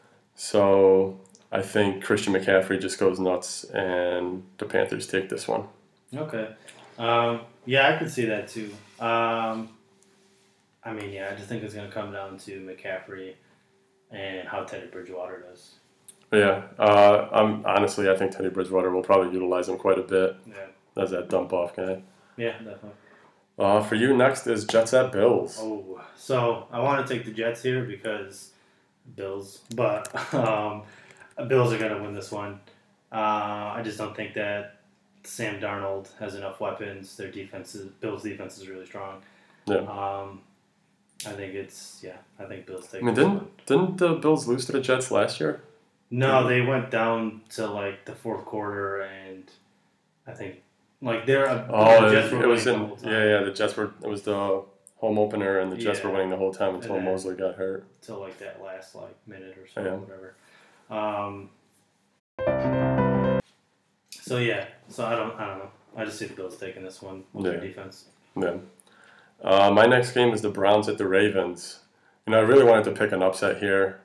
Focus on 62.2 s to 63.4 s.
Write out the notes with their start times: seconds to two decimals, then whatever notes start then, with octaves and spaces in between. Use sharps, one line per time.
62.39 C5
62.47 C2 D5
62.64 C3
62.73 C5
62.81 C2
62.98 G3 B4
63.14 G3
63.24 C5